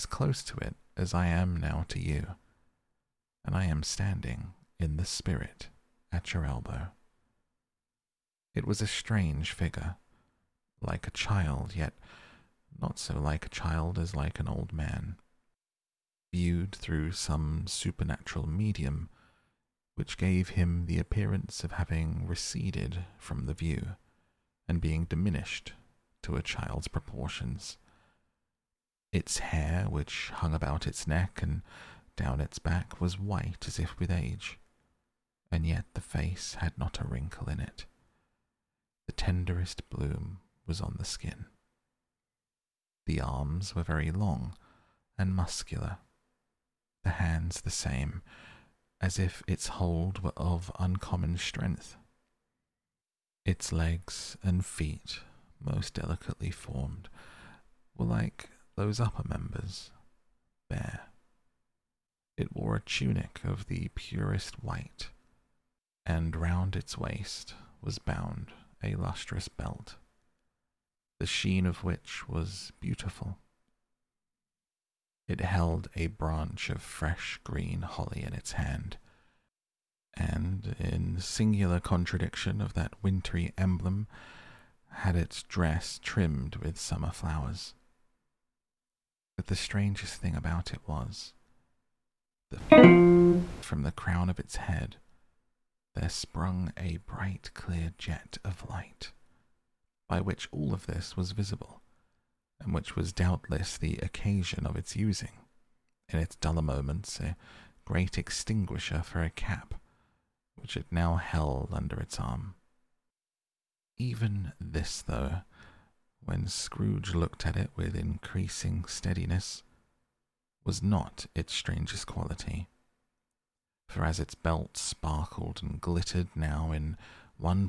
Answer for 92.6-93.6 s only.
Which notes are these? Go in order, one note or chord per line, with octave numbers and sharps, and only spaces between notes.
D#4
B3
F3